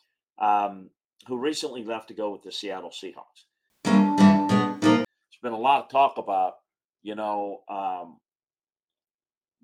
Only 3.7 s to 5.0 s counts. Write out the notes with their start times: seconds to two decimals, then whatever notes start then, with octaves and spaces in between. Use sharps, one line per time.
3.85 E3 G3 A#3 C#4 D4
4.18 G2 E3 G3 B3
4.49 B2 G#3 B3
4.82 A#2 F3 A#3 D#4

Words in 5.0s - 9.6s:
There's been a lot of talk about, you know, um,